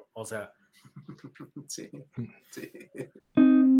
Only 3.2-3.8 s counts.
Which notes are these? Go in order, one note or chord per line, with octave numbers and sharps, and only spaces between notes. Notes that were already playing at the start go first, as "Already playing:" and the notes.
C4 D#4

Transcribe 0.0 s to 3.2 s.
o sea. Sí, sí.